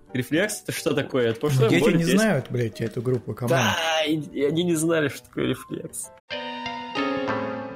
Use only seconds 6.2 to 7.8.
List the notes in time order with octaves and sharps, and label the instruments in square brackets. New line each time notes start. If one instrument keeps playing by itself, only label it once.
[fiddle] B3 A#5 [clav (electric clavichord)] C5 D5 D#5
[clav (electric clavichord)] F5
[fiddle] C4 [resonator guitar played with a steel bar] C#4 G#4 [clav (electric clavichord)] A4 D#5 A#5
[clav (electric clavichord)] A2 G3 A3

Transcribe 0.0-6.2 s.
Рефлекс? Это что такое? Это пошло Дети не песня? знают, блядь, эту группу команд. Да, и, и они не знали, что такое рефлекс.